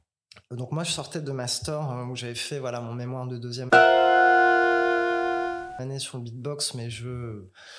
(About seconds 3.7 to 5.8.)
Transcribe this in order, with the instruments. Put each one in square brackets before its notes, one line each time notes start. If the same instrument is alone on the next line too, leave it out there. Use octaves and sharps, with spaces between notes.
[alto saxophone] F4 [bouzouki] A#4 C5 E5 [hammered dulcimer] F#5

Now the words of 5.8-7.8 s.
année sur le beatbox mais je